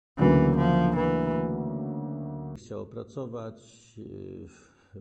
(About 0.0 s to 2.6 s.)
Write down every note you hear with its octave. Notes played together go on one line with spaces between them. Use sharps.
D2 C#3 E3 F#3 A#3
F3
E3